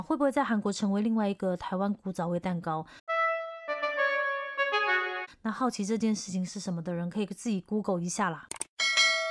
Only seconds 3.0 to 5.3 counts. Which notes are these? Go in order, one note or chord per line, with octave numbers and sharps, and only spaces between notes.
E5
D5
D5
C#5
C#5
G#4
F#4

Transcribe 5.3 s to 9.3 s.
那好奇这件事情是什么的人，可以自己 Google 一下啦。